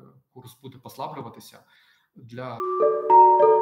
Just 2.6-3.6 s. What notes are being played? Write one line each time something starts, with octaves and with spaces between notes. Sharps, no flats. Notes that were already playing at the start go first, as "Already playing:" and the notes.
Already playing: F#4 D6
A4 D5
F#4 A#5
A4 D5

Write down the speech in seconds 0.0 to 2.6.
курс буде послаблюватися, для